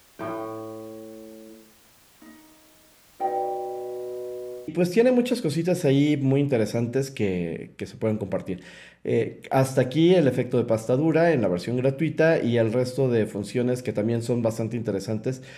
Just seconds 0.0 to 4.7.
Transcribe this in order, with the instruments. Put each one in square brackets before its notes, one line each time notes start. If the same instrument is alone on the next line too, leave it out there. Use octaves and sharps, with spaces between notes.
[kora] A2 G5
[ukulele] D#4
[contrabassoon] B2 [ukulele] D#4 D5 G5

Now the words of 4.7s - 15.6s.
pues tiene muchas cositas ahí muy interesantes que, se pueden compartir. Eh, hasta aquí el efecto de pasta dura en la versión gratuita y el resto de funciones que también son bastante interesantes,